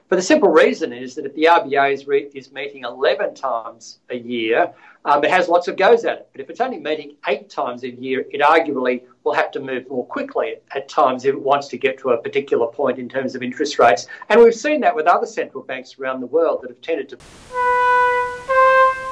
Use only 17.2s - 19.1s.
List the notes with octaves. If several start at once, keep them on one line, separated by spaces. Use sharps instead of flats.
B4
C5